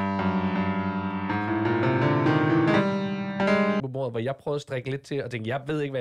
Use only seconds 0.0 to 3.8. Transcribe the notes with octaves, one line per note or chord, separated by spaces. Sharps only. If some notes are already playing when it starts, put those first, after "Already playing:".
Already playing: G2
F#2
G2
G#2
A2
A#2
C3
D3
D#3
E3
G#3
G3
G3
G#3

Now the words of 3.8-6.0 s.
på bordet, hvor jeg prøvede at strikke lidt til, og tænkte, jeg ved ikke, hvad